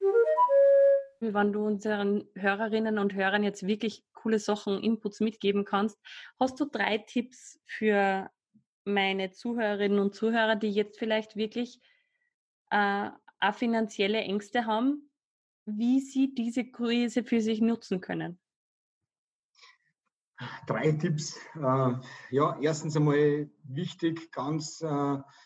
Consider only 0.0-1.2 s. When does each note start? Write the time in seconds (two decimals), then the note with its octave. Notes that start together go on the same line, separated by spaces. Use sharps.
0.01 G4
0.13 A#4
0.25 D#5
0.37 B5
0.49 C#5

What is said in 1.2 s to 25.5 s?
wie wenn du unseren Hörerinnen und Hörern jetzt wirklich coole Sachen, Inputs mitgeben kannst. Hast du drei Tipps für meine Zuhörerinnen und Zuhörer, die jetzt vielleicht wirklich äh, auch finanzielle Ängste haben, wie sie diese Krise für sich nutzen können? Drei Tipps. Äh, ja, erstens einmal wichtig, ganz äh,